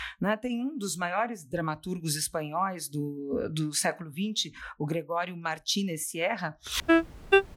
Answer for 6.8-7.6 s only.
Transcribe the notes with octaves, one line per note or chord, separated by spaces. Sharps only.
E4
G4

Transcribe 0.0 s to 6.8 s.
Né? Tem um dos maiores dramaturgos espanhóis do, do século XX, o Gregório Martínez Sierra,